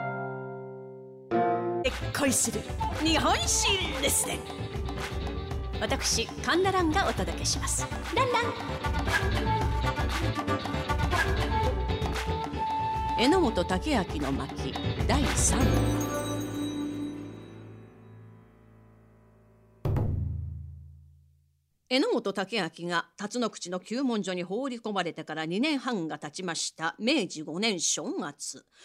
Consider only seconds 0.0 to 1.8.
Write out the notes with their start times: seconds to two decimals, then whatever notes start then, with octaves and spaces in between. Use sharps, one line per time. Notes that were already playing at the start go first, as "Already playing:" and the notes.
Already playing: C3 G3 F5
1.31 A#2 F3